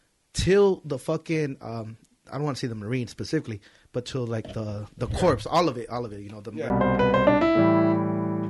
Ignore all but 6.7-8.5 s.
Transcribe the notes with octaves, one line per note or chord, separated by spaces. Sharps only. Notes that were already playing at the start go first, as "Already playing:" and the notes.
Already playing: C2 B2 G3
C5
B4
C5
D4
E4
A2 E3 G3